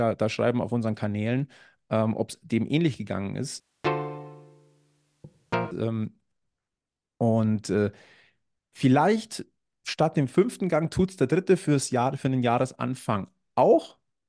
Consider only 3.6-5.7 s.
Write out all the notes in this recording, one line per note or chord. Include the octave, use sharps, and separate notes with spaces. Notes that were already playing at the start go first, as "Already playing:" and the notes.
D3 F4 F#4 A4 C5
A#2 F3 A#4 E5